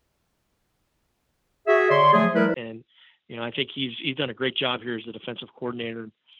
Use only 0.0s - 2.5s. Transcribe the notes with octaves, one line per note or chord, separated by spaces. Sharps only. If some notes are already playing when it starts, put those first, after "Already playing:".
F#4 G#4 E5
D3 C#5 D5 C6
F3 F#3 A3 G#4
F3 G3 A3 E4 A#4 B4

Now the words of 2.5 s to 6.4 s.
And you know, I think he's he's done a great job here as the defensive coordinator.